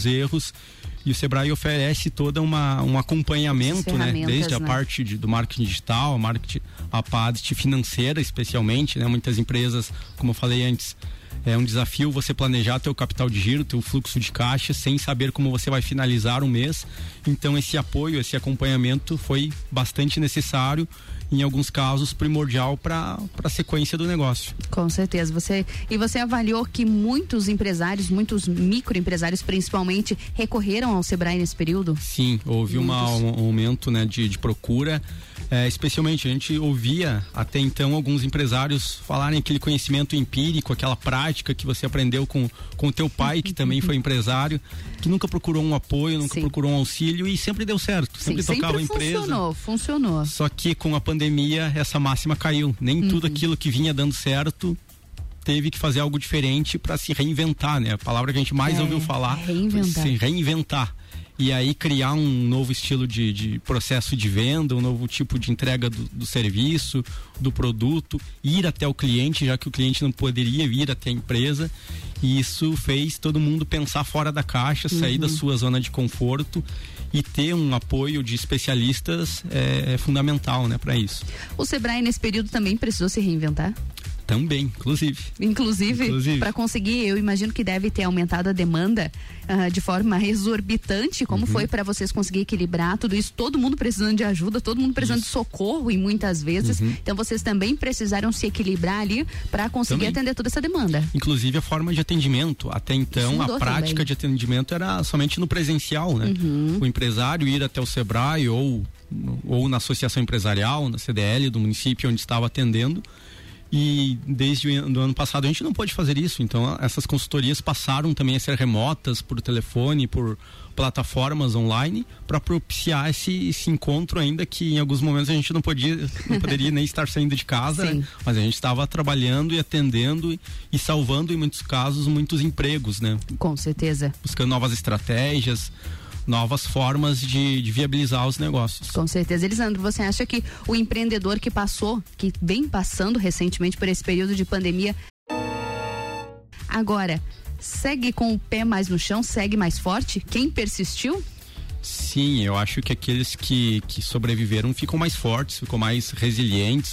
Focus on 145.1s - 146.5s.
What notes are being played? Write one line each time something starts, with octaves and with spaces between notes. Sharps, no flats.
B1 A2 B3 C#4 D#4 A#4 A5